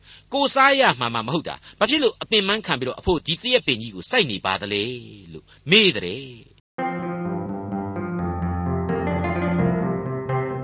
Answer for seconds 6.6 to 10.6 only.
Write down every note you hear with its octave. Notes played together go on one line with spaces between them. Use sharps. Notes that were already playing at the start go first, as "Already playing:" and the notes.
F3 C4
F3
G2
G2
G2
F3
F2
F2
C3
F2 A#3
D4
F2
F4
F3
D4
C2 A#3
C3
C3
C3 C4